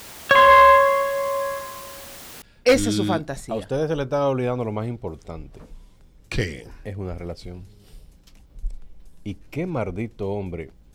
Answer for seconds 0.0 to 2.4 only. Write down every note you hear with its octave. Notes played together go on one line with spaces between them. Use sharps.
C#5 C6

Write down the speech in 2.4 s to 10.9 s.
Esa es su fantasía. A ustedes se les está olvidando lo más importante. ¿Qué? Es una relación. ¿Y qué maldito hombre